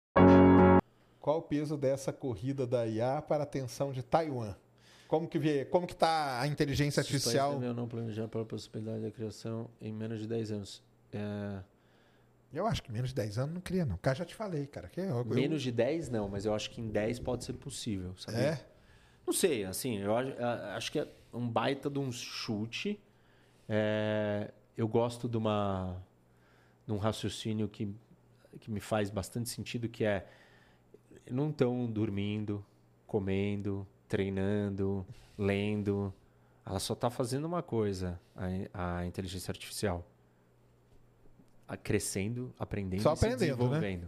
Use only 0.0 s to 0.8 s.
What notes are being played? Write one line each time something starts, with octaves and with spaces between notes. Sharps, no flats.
F#1 F#2 F#3 C#4 C#5
F#3 C#4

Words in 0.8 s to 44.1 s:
qual o peso dessa corrida da IA para a atenção de Taiwan? Como que vê, como que está a inteligência Os artificial? devem ou não planejar para a possibilidade da criação em menos de 10 anos. É, Eu acho que menos de 10 anos não cria, não. Cara, já te falei, cara. Que eu, menos de 10 não, mas eu acho que em 10 pode ser possível, eu, sabe? É? Não sei, assim, eu acho, acho que é um baita de um chute. É, eu gosto de, uma, de um raciocínio que, que me faz bastante sentido, que é não estão dormindo, comendo, treinando, lendo. Ela só está fazendo uma coisa, a, a inteligência artificial. A- crescendo, aprendendo Só aprendendo, desenvolvendo.